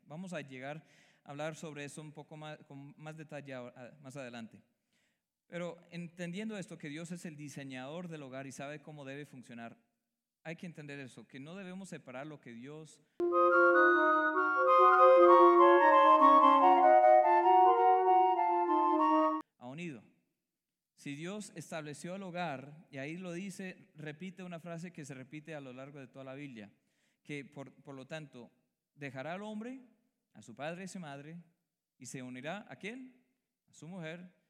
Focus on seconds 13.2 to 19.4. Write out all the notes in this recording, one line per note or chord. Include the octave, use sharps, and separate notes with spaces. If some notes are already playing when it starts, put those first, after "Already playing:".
Already playing: F4
C5 C6 D#6
F4 C#6 F6
D#4 D#6 F#6
D#4
D#4
F#4 C#6 F6
C5
C6 D#6
F#4
F6
C5 C6 D#6
F4 D#6
A#5 C#6
F4
C#5 A5 C6
D#4 A#5
A5 C6
D#4
C#4 A#5 C#6
C#4 A5 C6
F4 F#5 A#5
F5
F4 D#5 F#5
F4 D#5 F#5
F4 F5 A5
F#4 F#5 A#5
A#4 C6
F#5 A#5
F#4
F4 F#5 A#5
F4
F5 A5
F4
D#4 A5 C6
D#4
A#5 C#6
D#4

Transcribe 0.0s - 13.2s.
Vamos a llegar a hablar sobre eso un poco más, con más detalle más adelante. Pero entendiendo esto, que Dios es el diseñador del hogar y sabe cómo debe funcionar, hay que entender eso, que no debemos separar lo que Dios